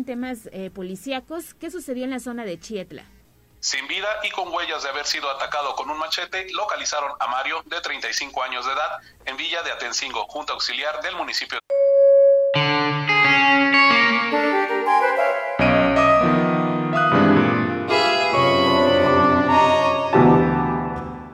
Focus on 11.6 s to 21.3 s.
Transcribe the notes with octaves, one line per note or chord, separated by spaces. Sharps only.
C#5
D3
G#4
C#4
C#5
A#3
D4 A4
G4
A#4
G5 G#5 C6
B4 C5
C#5 E5 F5
B1 C#4 C#5 D#5 D7 D#7
D#5 E5 D6 D#6
D#3 F3 B3
E5 F5 D#6 F#6
G2 C3 E3 G#3 D4
A#2
F4 G4 G#4 B4 E5 F5
F#2 C3 C#5 D#5 B5 C#6
D4 C5 C#5
D6
C#5 D#5 A#5
D2 B2 E3 B3 G4 A5